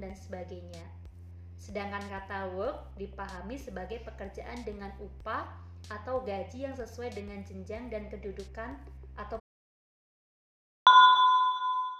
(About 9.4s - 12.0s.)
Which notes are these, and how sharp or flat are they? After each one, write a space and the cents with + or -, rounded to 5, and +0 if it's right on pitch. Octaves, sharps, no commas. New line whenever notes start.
B5 +40